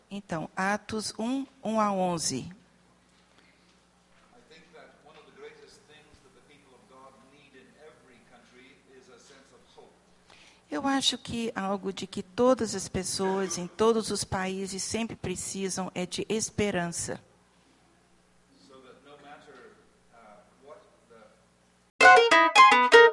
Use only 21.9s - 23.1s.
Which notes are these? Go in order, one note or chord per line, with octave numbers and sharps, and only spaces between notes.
C5 F5 F#5
A#4
D#4 E4
G#5 C6
B3
D#4 A#4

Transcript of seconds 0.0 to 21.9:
Então, Atos 1, 1 a 11. I think that one of the greatest things that the people of God need in every country is a sense of hope. Eu acho que algo de que todas as pessoas em todos os países sempre precisam é de esperança. Uh,